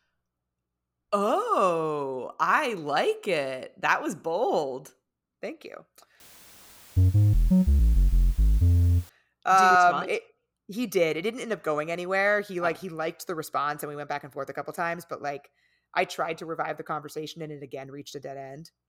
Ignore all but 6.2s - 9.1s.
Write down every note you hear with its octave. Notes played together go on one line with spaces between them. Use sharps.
F#2
G#2
E1
F#3
C#2
A1
F#1
F1
G#1
F2